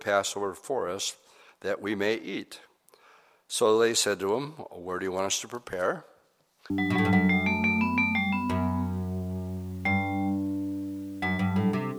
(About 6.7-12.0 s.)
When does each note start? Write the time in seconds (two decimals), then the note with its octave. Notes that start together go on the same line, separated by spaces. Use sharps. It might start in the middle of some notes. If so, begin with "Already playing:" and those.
Already playing: G2
6.78 F#3
6.90 B2
6.95 F#3
6.98 A2
7.05 G2
7.13 F#2 F#3
7.29 G3
7.46 A3
7.64 A3
7.81 B3
7.98 A3
8.15 G3
8.32 B3
8.50 F#2
9.85 G2 G3
11.22 F#2 F#3
11.39 G2
11.56 A2
11.73 C3